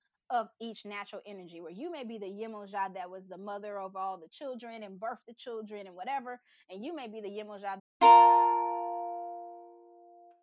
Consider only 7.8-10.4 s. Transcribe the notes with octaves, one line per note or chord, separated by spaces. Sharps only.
F4 A#4 A5 A#5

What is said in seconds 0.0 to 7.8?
of each natural energy where you may be the yemoja that was the mother of all the children and birthed the children and whatever and you may be the yemoja